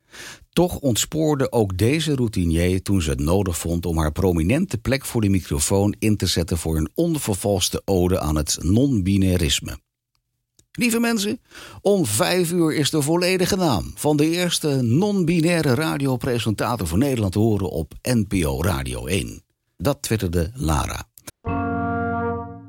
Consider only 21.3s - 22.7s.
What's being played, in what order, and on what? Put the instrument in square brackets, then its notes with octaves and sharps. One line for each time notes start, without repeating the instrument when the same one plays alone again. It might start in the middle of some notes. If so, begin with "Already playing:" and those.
[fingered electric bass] F#2 F3 [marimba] A2 C#4 [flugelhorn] A#3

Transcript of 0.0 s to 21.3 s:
Toch ontspoorde ook deze routinier toen ze het nodig vond om haar prominente plek voor de microfoon in te zetten voor een onvervalste ode aan het non-binarisme. Lieve mensen, om vijf uur is de volledige naam van de eerste non-binaire radiopresentator van Nederland te horen op NPO Radio 1. Dat twitterde Lara,